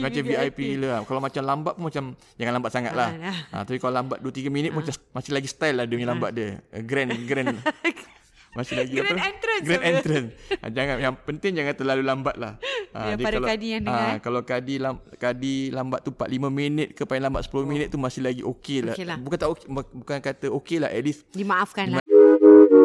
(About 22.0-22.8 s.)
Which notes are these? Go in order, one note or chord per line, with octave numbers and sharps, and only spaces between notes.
D#4 G#4 B4
D#4 G#4 B4
D4 F#4 A#4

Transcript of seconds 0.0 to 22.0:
Macam VIP lah. Kalau macam lambat pun macam jangan lambat sangat lah. Ah. Ah, tapi kalau lambat 2-3 minit pun macam masih lagi style lah dia punya lambat dia. Eh, Grand, grand. Masih lagi Grand apa? entrance Grand apa? entrance. Ah, jangan yang penting jangan terlalu lambat lah. Ah, dia Daripada kalau, kadi yang dengar, eh. kalau kadi lam, kadi lambat tu 4 5 minit ke paling lambat 10 minit tu masih lagi okey lah. Okey lah. Bukan tak okey, bukan kata okey lah at least Dimaafkan lah.